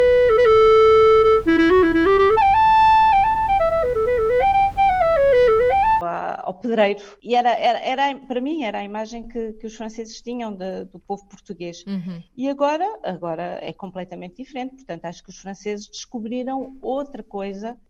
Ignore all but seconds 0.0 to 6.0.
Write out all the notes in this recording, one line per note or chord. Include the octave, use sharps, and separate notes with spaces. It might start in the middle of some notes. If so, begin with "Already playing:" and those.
Already playing: B4
A4
B4
A4
A4
E4
E4
F#4
E4
E4
G4
G4
A4
A5
G5
A5
G5
A5
A5
G5
E5
E5
B4
A4
B4
A4
B4
G5
G5
G5
F#5
E5
C#5
B4
A4
B4
G5
A5